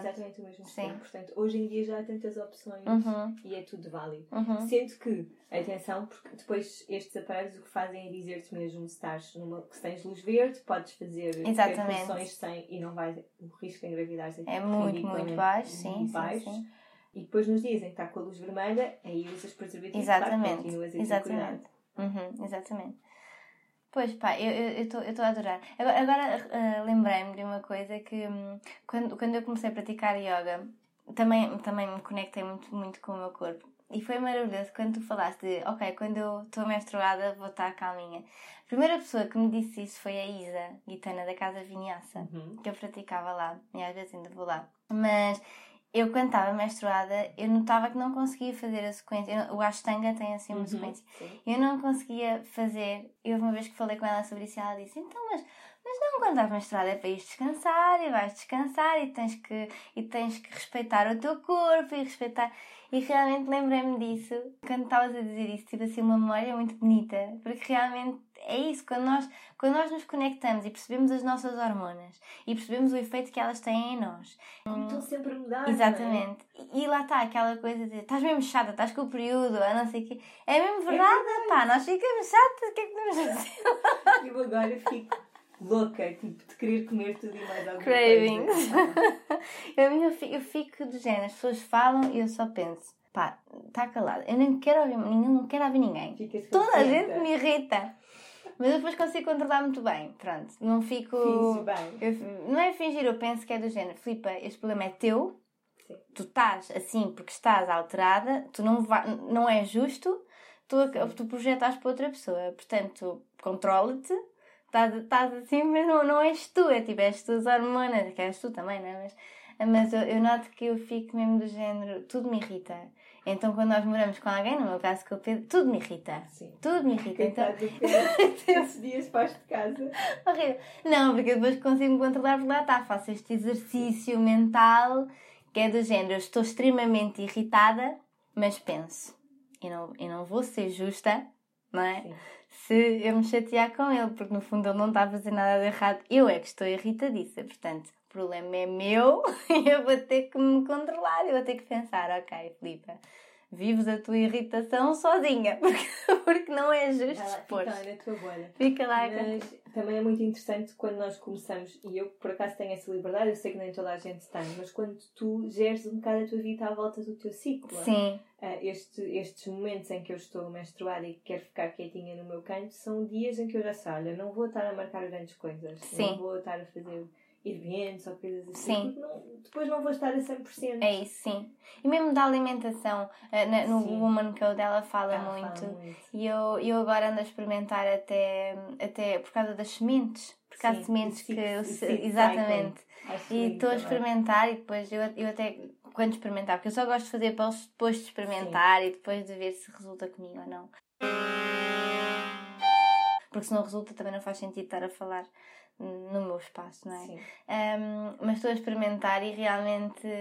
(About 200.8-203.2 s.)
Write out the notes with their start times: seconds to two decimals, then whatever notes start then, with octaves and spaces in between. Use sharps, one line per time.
201.02 G3 G#3 C4
202.60 G5 A5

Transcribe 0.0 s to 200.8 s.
Exatamente o mesmo Sim. estilo. Portanto, hoje em dia já há tantas opções uhum. e é tudo válido. Uhum. Sendo que, atenção, porque depois estes aparelhos o que fazem é dizer-te mesmo se estás numa, se tens luz verde, podes fazer funções sem e não vais o risco de engravidar é muito, muito baixo. Sim, baixo. Sim, sim. E depois nos dizem que está com a luz vermelha, aí usas preservativo exatamente. Claro, continuas a exatamente. Uhum, exatamente. Pois pá, eu estou eu, eu a adorar. Agora, agora uh, lembrei-me de uma coisa que um, quando, quando eu comecei a praticar yoga, também, também me conectei muito, muito com o meu corpo. E foi maravilhoso quando tu falaste de, ok, quando eu estou menstruada vou estar calminha. A primeira pessoa que me disse isso foi a Isa, guitana da Casa Vinhaça, uhum. que eu praticava lá, e às vezes ainda vou lá. Mas eu quando estava menstruada, eu notava que não conseguia fazer a sequência. O Ashtanga tem assim uma uhum, sequência. Sim. Eu não conseguia fazer. Eu uma vez que falei com ela sobre isso, ela disse: Então, mas, mas não, quando estás menstruada é para ir descansar e vais descansar e tens, que, e tens que respeitar o teu corpo e respeitar. E realmente lembrei-me disso quando estavas a dizer isso. Tive assim uma memória muito bonita, porque realmente é isso, quando nós, quando nós nos conectamos e percebemos as nossas hormonas e percebemos o efeito que elas têm em nós. Como estão sempre a mudar. Exatamente. É? E, lá está aquela coisa de estás mesmo chata, estás com o período, a não sei o quê. É mesmo verdade, é verdade. pá, nós ficamos chatas, o que é que podemos fazer? Eu agora fico louca, tipo, de querer comer tudo e mais alguma Cravings. coisa. eu, fico, eu fico do género, as pessoas falam e eu só penso pá, está calada. Eu nem quero ouvir, não quero ouvir ninguém. Toda a gente me irrita. Mas eu depois consigo controlar muito bem. Pronto, não fico. Finge bem. Eu- não é fingir, eu penso que é do género. Filipa, este problema é teu. Sim. Tu estás assim porque estás alterada. Tu não, vai, não é justo. Tu, tu projetas para outra pessoa. Portanto, controla-te. Estás, estás assim, mas não, não és tu. É tipo, és tu as hormonas. Que és tu também, não é? Mas, mas eu, eu noto que eu fico mesmo do género. Tudo me irrita. Então, quando nós moramos com alguém, no meu caso com o Pedro, tudo me irrita. Sim. Tudo me irrita. Então, Coitado do Pedro. Esses dias faz de casa. Horrível. Não, porque depois consigo me controlar porque lá está, faço este exercício mental que é do género, eu estou extremamente irritada, mas penso, e não, e não vou ser justa, não é? Sim. Se eu me chatear com ele, porque no fundo ele não está a fazer nada de errado, eu é que estou irritadiça, portanto, o problema é meu e eu vou ter que me controlar, eu vou ter que pensar, ok, Filipa, vives a tua irritação sozinha, porque, porque não é justo lá, expor. fica lá na tua bolha. Fica lá com- Mas também é muito interessante quando nós começamos, e eu por acaso tenho essa liberdade, eu sei que nem toda a gente tem, mas quando tu geres um bocado a tua vida à volta do teu ciclo. Sim, Ah, este, estes momentos em que eu estou menstruada e que quero ficar quietinha no meu canto são dias em que eu já sei, olha, não vou estar a marcar grandes coisas, Sim. não vou estar a fazer eventos ou coisas assim, Sim. não- depois não vou estar a 100%. É isso, sim. E mesmo da alimentação, eh, na- no Sim. Woman Code ela fala Ela fala muito. muito. E eu, eu agora ando a experimentar até, até por causa das sementes. Porque há Sim, sementes o que. se- seed exatamente. Acho E estou a experimentar e depois eu, eu até quando experimentar, porque eu só gosto de fazer posts depois de experimentar e depois de ver se resulta comigo ou não.